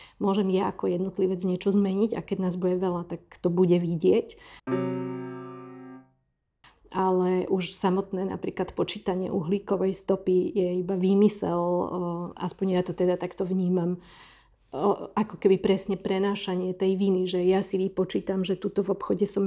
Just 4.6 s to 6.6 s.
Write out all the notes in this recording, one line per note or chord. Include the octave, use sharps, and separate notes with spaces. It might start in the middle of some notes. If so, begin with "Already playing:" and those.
C3 F#3